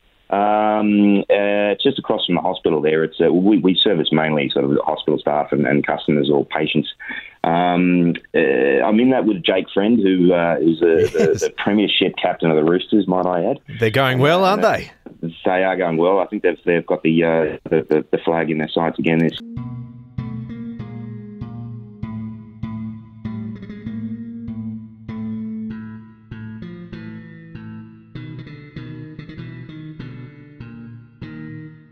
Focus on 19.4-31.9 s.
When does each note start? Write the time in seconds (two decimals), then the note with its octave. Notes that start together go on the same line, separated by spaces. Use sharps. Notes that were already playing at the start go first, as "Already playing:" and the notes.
Already playing: A#3
19.57 B2
20.18 B2 A3
20.49 A#3
20.79 A#2 G#3
21.41 A#2
22.03 A2
22.63 A2
23.25 A2 G3
23.55 G#3
23.62 G3
23.69 G#3
23.86 A2 A#3
24.48 A2
25.08 A2 A3
25.70 A2
26.31 A2
26.62 F3
26.92 A2 E3
27.55 A2
28.15 B2 D#3
28.38 D#3
28.46 D3
28.76 B2 D#3
29.19 D3
29.29 D#3
29.38 B2 E3
29.69 D#3
29.99 B2 D3
30.60 A#2
31.22 A#2 D#3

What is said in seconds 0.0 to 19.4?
Um, uh, just across from the hospital there. It's uh, we, we service mainly sort of hospital staff and, and customers or patients. Um, uh, I'm in that with Jake Friend, who uh, is a, yes. the, the, premiership captain of the Roosters. Might I add? They're going well, aren't they? They are going well. I think they've they've got the uh, the, the, flag in their sights again this